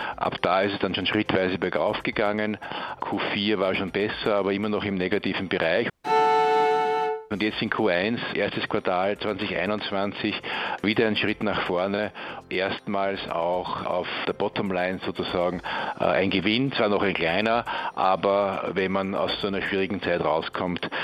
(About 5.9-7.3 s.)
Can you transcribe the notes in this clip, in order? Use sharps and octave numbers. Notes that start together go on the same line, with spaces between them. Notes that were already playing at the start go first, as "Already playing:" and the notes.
A4 F#5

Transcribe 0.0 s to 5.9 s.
Ab da ist es dann schon schrittweise bergauf gegangen. Q4 war schon besser, aber immer noch im negativen Bereich.